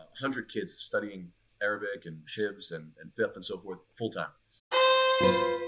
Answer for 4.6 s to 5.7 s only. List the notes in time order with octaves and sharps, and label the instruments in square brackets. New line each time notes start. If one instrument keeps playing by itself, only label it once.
[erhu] C5
[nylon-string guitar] F4 B4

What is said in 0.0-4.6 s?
100 kids studying Arabic and Hifz and, and fiqh and so forth full time.